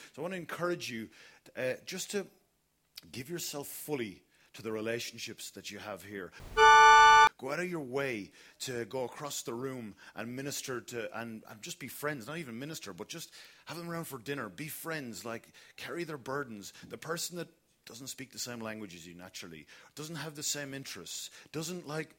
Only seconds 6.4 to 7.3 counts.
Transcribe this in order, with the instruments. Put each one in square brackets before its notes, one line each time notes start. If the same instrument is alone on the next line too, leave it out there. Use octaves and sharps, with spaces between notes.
[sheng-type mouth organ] A4 D6 F#6